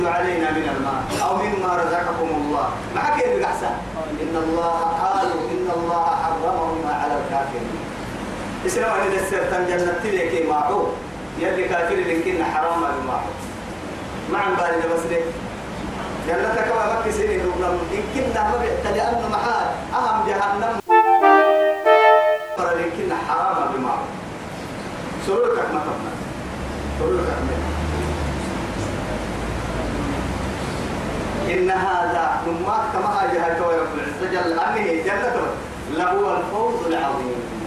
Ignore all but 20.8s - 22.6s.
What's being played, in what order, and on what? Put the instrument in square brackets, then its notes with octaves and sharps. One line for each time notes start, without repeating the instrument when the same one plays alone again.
[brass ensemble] F4 A4 [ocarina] A5
[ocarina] G5
[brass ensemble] D#4 G4 [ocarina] F5
[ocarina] D#5
[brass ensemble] F4 A4 [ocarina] D#5
[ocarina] F5
D#5